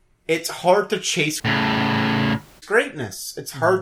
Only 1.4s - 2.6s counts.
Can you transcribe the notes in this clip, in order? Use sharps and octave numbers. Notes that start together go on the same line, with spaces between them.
A2 C#3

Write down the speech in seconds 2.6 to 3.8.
greatness. It's hard